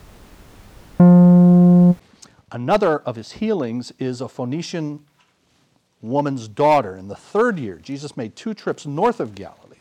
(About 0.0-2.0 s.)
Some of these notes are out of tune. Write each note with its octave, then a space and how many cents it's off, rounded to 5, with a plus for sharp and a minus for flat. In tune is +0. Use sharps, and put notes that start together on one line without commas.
F3 +25